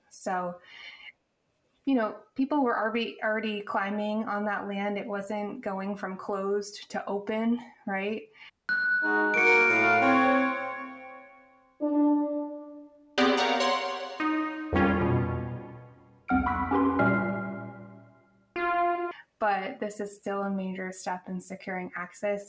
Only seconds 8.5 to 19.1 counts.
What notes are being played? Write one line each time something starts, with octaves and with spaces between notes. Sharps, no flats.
F#6
G#3 D#4 F#4
A#3 F#4 A#4 C#7 D7
A2 F5
C4 C#5
D4
B3 C4 G4 G#4 D5 F#5
A#4 C#5 F5 F#5 A#5
C#5 F#5 C6
D#4
F2 A#2 G3 C#4 F4
B2
C2 F2 F#5 F6 D7
B5 C#6 E6 F#6 B6
C#4 G4 B4 C6
A#2 G3 E5 G#5 F6 C7
F4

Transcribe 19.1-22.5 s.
But this is still a major step in securing access.